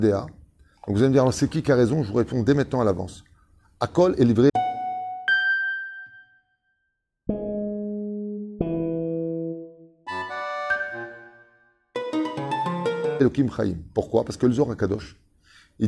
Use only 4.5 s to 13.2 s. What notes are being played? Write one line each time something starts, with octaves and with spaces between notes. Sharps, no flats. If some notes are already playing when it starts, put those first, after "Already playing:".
F#5
G6
G#3
E3
F#2 A5 B5
D5 F#5
G6
A#2
B4
D#4
B5
C#3
A5
F3
A#4
D3